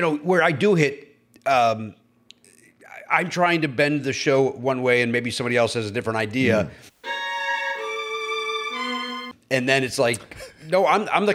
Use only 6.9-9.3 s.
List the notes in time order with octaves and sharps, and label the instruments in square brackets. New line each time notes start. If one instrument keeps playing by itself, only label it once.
[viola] C#5 A#5
A4 D6
B3 C6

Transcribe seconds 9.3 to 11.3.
and then it's like, no, I'm I'm the